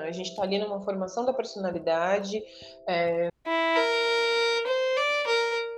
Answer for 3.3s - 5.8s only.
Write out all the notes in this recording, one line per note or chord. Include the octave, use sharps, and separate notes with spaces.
E4
A#4
C5
D5
A#4